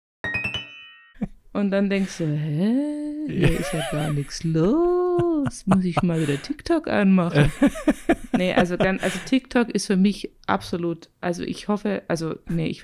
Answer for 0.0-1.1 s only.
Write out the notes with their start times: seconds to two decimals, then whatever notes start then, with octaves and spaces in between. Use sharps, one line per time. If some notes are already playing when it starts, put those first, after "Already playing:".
0.24 A#6
0.34 D#7
0.44 E7
0.54 F#7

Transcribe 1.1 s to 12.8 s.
Und dann denkst du, hä, hier ist ja gar nichts los. Muss ich mal wieder TikTok anmachen? Nee, also dann, also TikTok ist für mich absolut, also ich hoffe, also nee, ich